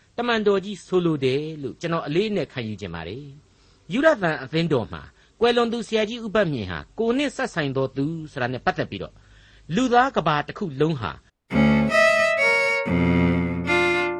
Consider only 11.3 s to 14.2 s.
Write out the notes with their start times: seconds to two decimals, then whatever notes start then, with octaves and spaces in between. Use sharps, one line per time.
11.51 D2 C#4
11.91 D#5 E5
12.39 A#4 C#5
12.86 F2 B2
13.66 D4 F4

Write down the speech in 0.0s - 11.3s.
တမန်တော်ကြီးဆိုလိုတယ်လို့ကျွန်တော်အလေးနဲ့ခံယူခြင်းပါတယ်ယူရသန်အသင်းတော်မှာကွယ်လွန်သူဆရာကြီးဥပတ်မြင့်ဟာကိုနဲ့ဆက်ဆိုင်သောသူဆိုတာနဲ့ပတ်သက်ပြီးတော့လူသားကဘာတစ်ခုလုံးဟာ